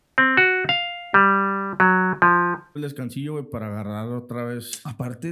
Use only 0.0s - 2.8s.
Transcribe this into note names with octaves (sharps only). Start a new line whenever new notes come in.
C4
F#4
F5
G3
F#3
F3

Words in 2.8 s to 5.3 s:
el descansillo, güey, para agarrar otra vez. Aparte,